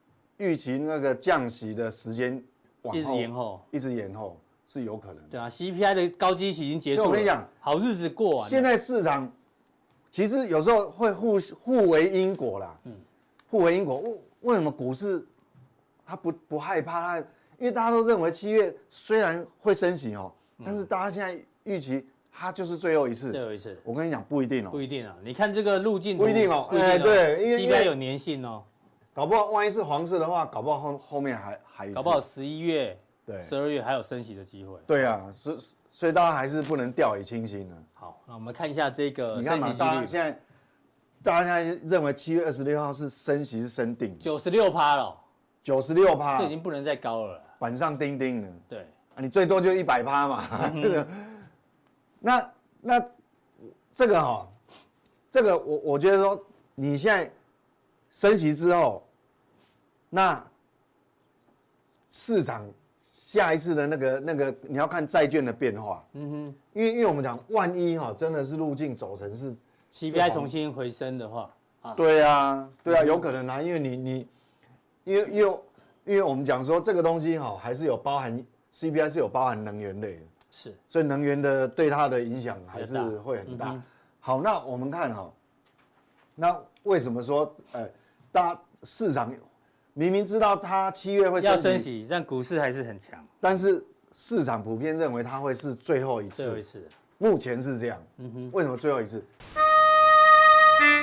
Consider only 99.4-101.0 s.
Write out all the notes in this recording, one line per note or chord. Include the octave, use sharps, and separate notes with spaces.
D#5
D4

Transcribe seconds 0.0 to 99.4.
预期那个降息的时间往后一直延后，一直延后是有可能。对啊，CPI 的高基期已经结束了。我跟你讲，好日子过完。现在市场。其实有时候会互互为因果啦，嗯，互为因果。为为什么股市它不不害怕它？因为大家都认为七月虽然会升息哦，但是大家现在预期它就是最后一次。最后一次。我跟你讲不一定哦。不一定啊，你看这个路径不一定哦。哎，对，因为 CPI 有粘性哦。搞不好万一是黄色的话，搞不好后后面还还。搞不好十一月、对，十二月还有升息的机会。对啊，所。所以大家还是不能掉以轻心呢。好，那我们看一下这个你看嘛，大家现在，大家现在认为七月二十六号是升息是升定九十六趴了，九十六趴，这已经不能再高了，板上钉钉了。对，啊，你最多就一百趴嘛。那那这个哈、哦，这个我我觉得说，你现在升息之后，那市场。下一次的那个那个，你要看债券的变化。嗯哼，因为因为我们讲，万一哈真的是路径走成是 CPI 重新回升的话，啊，对啊，对啊，有可能啊，因为你你，因为因为因为我们讲说这个东西哈，还是有包含 CPI 是有包含能源类的，是，所以能源的对它的影响还是会很大。好，那我们看哈，那为什么说呃，大市场？明明知道它七月会升，要升息，但股市还是很强。但是市场普遍认为它会是最后一次。最后一次，目前是这样。嗯哼。为什么最后一次？